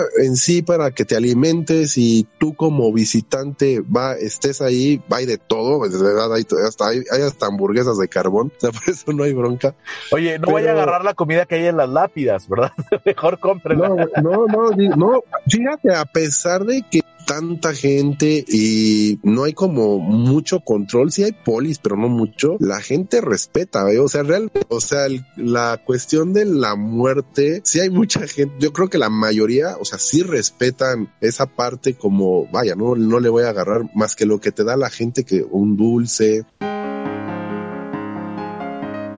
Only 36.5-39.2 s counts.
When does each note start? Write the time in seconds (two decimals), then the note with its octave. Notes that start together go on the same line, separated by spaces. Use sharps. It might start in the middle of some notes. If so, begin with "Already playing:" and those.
36.61 G#3 G5
36.83 C#4
37.06 G#2
37.28 F3
37.50 G#3
37.72 C#4
37.93 G#2
38.16 F3
38.38 G#3 G#5
38.60 C#4 F5
38.82 G#2 D#5
38.94 D#5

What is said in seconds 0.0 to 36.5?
en sí para que te alimentes y tú como visitante va estés ahí, va de todo, de verdad hay hasta hay, hasta hamburguesas de carbón, o sea, por eso no hay bronca. Oye, no vaya a agarrar la comida que hay en las lápidas, ¿verdad? Mejor cómprela. No, no, no, no, fíjate, a pesar de que tanta gente y no hay como mucho control. Sí hay polis, pero no mucho. La gente respeta, ¿eh? o sea, realmente, o sea, la cuestión de la muerte, sí hay mucha gente. Yo creo que la mayoría, o sea, sí respetan esa parte como, vaya, no, no le voy a agarrar más que lo que te da la gente que un dulce